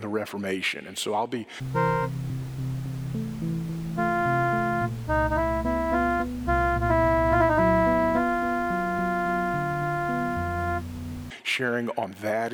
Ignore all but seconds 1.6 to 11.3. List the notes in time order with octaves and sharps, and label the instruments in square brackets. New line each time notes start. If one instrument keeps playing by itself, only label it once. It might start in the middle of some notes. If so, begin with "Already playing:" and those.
Already playing: [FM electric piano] C3
[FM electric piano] E3 [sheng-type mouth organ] A#4 C5
[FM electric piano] C3
C3
C3
C3
A3
E3
E3
[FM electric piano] A3 [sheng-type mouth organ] F4
[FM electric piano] C3
A3
A#2
[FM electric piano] C2 [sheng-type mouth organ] D#4
[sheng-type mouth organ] D#4
[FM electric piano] C2 [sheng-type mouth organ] E4
[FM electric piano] B3 [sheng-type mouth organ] E4
[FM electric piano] B3 [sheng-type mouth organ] F4
[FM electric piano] B3
[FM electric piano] C2 [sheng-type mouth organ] F4
[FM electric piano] A#2 [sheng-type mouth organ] F4
[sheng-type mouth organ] E4
[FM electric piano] C2
[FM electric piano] A#2 [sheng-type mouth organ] F4
[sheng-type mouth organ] E4
D#4
[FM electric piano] F#3 [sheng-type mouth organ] E4
[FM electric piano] B3
[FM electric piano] B3 [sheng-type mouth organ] F4
[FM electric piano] B3
F#3
F#3
F#3
D3
D3
B3
F2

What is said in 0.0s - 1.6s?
the Reformation. And so I'll be